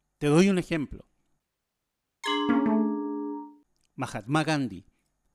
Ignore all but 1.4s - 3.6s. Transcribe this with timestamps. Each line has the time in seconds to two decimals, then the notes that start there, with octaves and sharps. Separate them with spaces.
2.24 D4 G#4 A#5 C6 G#6
2.49 A#3 C#4
2.66 A3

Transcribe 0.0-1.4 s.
Te doy un ejemplo.